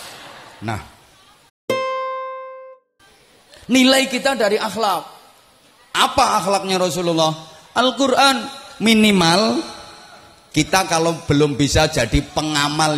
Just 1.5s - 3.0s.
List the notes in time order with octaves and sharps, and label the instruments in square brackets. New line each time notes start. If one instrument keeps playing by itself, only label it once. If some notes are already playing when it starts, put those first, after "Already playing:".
[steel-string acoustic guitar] C5